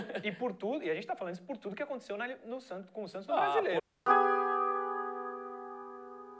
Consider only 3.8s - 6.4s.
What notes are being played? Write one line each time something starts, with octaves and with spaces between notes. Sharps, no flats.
B3 G4 G#4 G#5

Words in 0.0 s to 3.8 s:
e, por tudo, e a gente está falando isso por tudo que aconteceu na, no Santos, com o Santos no ah, brasileiro.